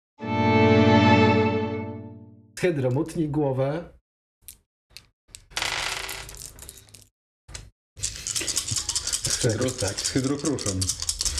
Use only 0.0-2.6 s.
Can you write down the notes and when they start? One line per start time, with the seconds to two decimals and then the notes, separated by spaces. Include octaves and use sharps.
0.24 G2 A#2 A3 D4 A4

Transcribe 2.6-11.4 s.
Hydro, mutnij głowę. Tak. Z hydrokruszem.